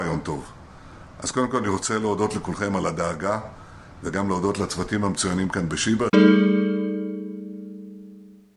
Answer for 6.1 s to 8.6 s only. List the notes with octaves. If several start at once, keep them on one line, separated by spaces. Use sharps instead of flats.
G3 A3 D#4 G#4 A4 D5